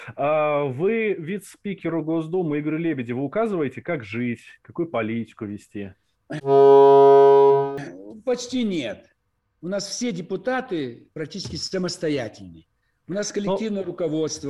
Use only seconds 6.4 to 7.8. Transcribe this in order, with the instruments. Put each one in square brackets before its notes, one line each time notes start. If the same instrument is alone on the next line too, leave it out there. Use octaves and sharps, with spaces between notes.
[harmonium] C#3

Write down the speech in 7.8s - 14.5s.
Почти нет. У нас все депутаты практически самостоятельные. У нас коллективное руководство.